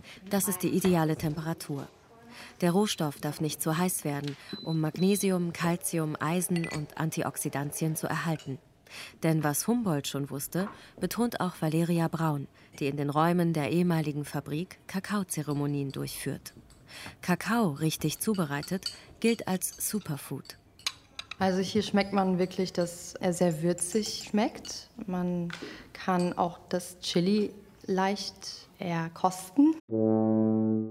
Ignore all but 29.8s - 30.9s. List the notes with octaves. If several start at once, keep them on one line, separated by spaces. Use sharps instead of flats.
A2